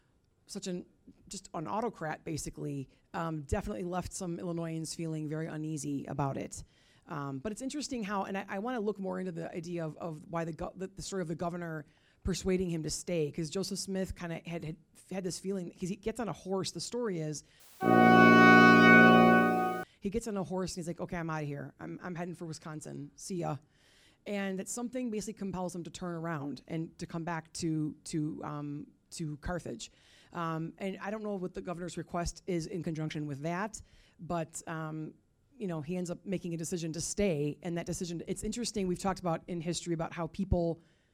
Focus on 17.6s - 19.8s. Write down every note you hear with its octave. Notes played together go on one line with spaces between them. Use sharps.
A#1 F#4 D#5 F#5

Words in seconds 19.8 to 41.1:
he gets on a horse and he's like, okay, I'm out of here. I'm I'm heading for Wisconsin. See ya. And that something basically compels him to turn around and to come back to to um, to Carthage. Um, and I don't know what the governor's request is in conjunction with that, but um, you know he ends up making a decision to stay. And that decision, it's interesting. We've talked about in history about how people